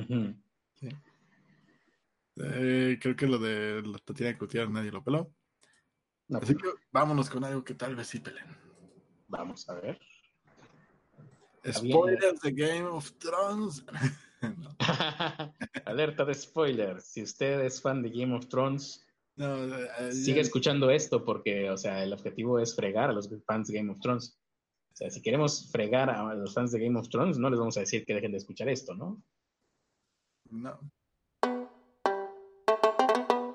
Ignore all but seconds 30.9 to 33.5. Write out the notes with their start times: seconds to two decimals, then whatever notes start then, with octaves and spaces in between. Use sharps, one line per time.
31.43 B3
32.06 G3
32.68 A3
32.83 A3
32.99 C4
33.09 A3
33.15 B3
33.30 B3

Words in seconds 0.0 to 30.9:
Sí. Eh, creo que lo de la Tatiana Gutiérrez nadie lo peló. No, Así que vámonos con algo que tal vez sí pelen. Vamos a ver. Spoilers de Game of Thrones. Alerta de spoiler. Si usted es fan de Game of Thrones, no, eh, sigue ya- escuchando esto porque, o sea, el objetivo es fregar a los fans de Game of Thrones. O sea, si queremos fregar a los fans de Game of Thrones, no les vamos a decir que dejen de escuchar esto, ¿no? no,